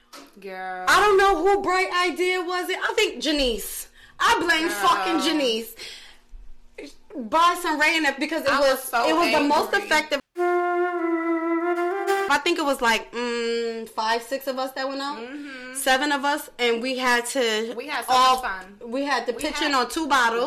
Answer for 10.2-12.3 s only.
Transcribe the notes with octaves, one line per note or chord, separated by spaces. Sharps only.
F4
E4
F4
F4
G4
G4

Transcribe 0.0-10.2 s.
Girl. I don't know who bright idea was it. I think Janice. I blame Girl. fucking Janice. Buy some Wray and because it I was, was so it was the most effective.